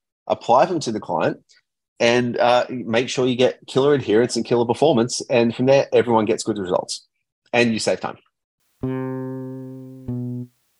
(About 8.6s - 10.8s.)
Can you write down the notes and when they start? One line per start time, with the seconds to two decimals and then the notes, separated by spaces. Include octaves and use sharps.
8.83 C3
10.08 B2